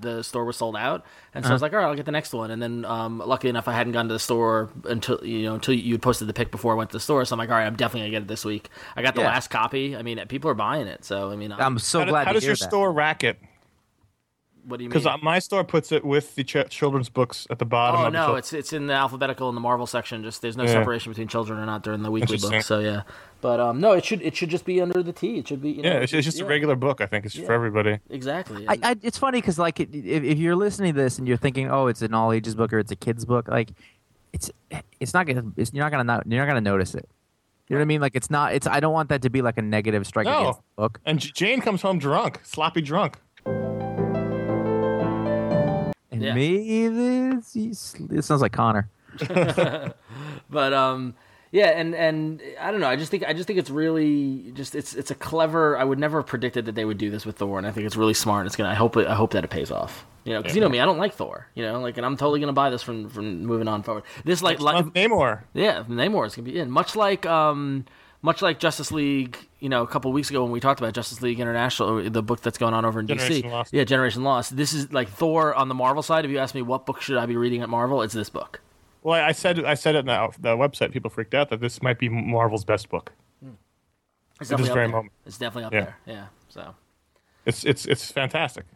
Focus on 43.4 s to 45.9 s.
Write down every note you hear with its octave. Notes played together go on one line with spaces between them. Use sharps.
A1 A2 E3 G3 C4 C5
E5
G5
A1 A2 E3 G3 C4 G5
E5
C5
A1 A2 A3 C4 C5
A4
C5
A1 A2 A3 C4 E5
D5
E1 E2 D3 D5
G5